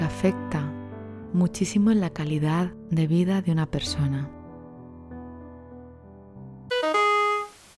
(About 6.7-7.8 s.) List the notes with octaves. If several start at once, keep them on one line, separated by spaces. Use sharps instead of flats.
B4
D#4
G#4